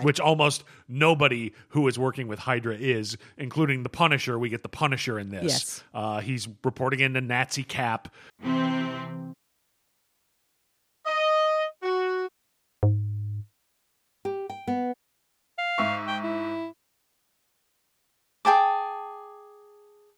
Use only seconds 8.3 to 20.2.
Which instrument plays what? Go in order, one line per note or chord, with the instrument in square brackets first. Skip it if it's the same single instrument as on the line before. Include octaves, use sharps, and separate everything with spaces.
[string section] C3 E3 C4
[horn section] D#5
F#4
[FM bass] G#2
[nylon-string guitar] G4
G5
B3
[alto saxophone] F5
[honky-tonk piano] G#2 E5 C#6
[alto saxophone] G5
E4
[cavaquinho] G#4 G5 A5 D6